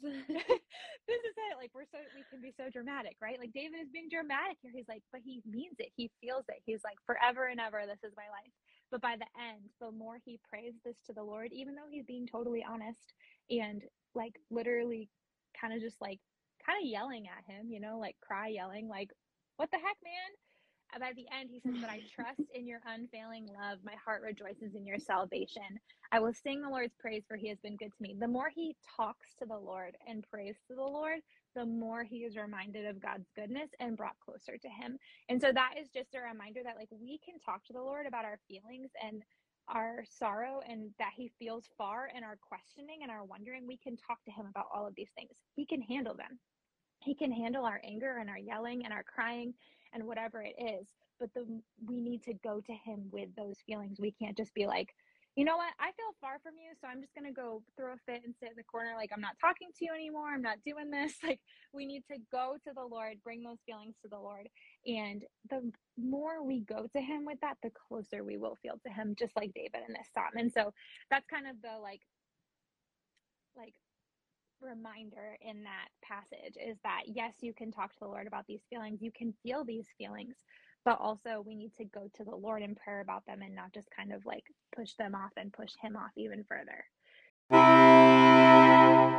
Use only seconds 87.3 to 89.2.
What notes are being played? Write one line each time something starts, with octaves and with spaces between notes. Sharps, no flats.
C3 E4